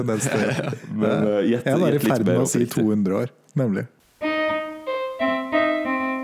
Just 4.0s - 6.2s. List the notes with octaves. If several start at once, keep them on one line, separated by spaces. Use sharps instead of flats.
D#4 D#5
C5
C4 E5
D#4 E5
C4